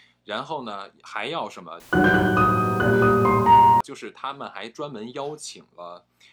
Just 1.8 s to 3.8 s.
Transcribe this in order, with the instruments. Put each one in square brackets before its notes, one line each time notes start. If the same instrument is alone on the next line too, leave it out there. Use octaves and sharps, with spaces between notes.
[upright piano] G2 D#3 F#3 [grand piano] F#6
[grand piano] G6
F#6
D#6
[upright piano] A#2 G3 A#3 [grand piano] F#6
[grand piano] D#6
C6
A#5